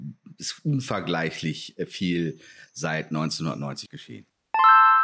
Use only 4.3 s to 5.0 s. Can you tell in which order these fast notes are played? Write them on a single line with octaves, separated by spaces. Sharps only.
A5 C6 E6 G6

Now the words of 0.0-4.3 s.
ist unvergleichlich viel seit 1990 geschehen.